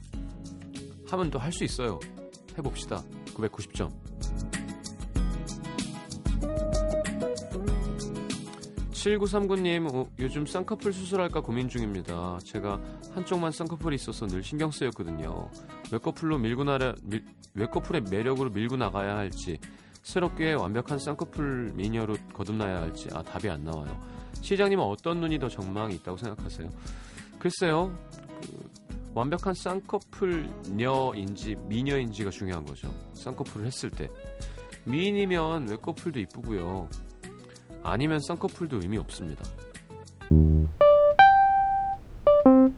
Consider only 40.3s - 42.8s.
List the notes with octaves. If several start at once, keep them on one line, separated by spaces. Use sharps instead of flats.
D#2
D5
G5
D5
C4